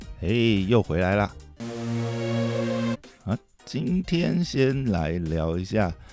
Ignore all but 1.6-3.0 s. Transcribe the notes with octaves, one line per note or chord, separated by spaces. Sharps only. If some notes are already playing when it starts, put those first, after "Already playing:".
Already playing: A#2
C#5
C5